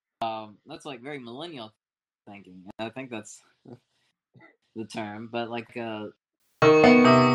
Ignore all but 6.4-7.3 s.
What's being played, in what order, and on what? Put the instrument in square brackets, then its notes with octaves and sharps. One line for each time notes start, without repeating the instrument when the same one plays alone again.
[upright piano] D#3 [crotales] C#6
[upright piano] B3
[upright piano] C3 [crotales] D#6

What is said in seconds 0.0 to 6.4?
um, that's like very millennial thinking. And I think that's the term, but like uh,